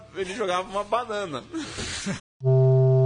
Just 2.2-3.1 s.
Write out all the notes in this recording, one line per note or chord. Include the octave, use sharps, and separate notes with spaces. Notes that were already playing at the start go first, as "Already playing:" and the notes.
C3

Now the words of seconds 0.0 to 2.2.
ele jogava uma banana.